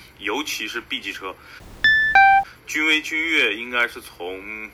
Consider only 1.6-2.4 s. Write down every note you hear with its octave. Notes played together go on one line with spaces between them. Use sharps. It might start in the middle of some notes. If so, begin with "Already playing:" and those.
A6
G5